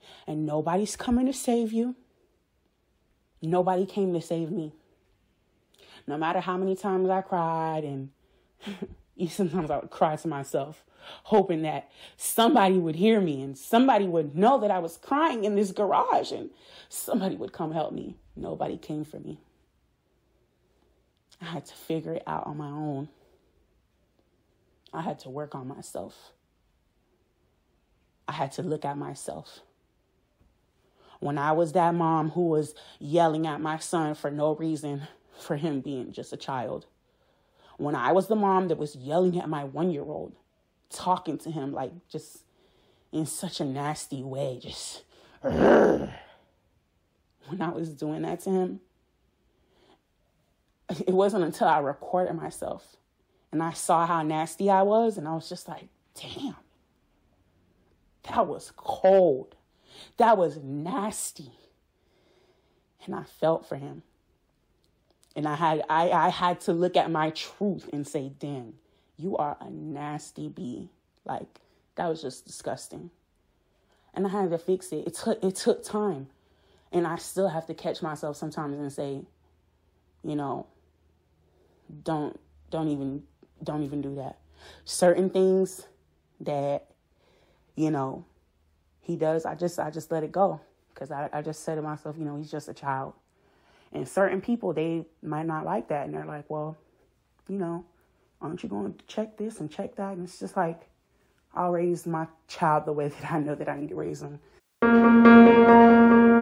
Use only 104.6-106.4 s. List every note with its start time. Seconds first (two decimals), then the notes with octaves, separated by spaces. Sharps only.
104.82 A#3
105.04 A#3
105.25 A#3
105.46 A#3
105.68 A#3 A#5
105.90 A#3
106.11 A#3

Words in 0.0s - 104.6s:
And nobody's coming to save you. Nobody came to save me. No matter how many times I cried and sometimes I would cry to myself, hoping that somebody would hear me and somebody would know that I was crying in this garage and somebody would come help me. Nobody came for me. I had to figure it out on my own. I had to work on myself. I had to look at myself. When I was that mom who was yelling at my son for no reason, for him being just a child. When I was the mom that was yelling at my one year old, talking to him like just in such a nasty way, just. When I was doing that to him, it wasn't until I recorded myself and I saw how nasty I was, and I was just like, damn, that was cold. That was nasty. And I felt for him. And I had I, I had to look at my truth and say, damn, you are a nasty bee. Like that was just disgusting. And I had to fix it. It took it took time. And I still have to catch myself sometimes and say, you know, don't don't even don't even do that. Certain things that, you know, he does, I just I just let it go. Cause I, I just said to myself, you know, he's just a child. And certain people, they might not like that. And they're like, well, you know, aren't you going to check this and check that? And it's just like, I'll raise my child the way that I know that I need to raise them